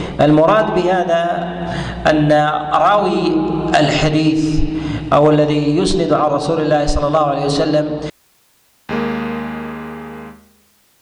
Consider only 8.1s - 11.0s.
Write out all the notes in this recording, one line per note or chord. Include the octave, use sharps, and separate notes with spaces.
D#2 G#3 A#3